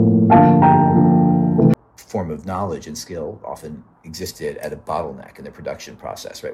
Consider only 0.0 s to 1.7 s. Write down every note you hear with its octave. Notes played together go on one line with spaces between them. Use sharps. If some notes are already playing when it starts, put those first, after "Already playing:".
Already playing: A2 F3 A#3
D3 F3 A#3 F5 A5
G5 A#5
D3 F3 A#3
C3 E3 A3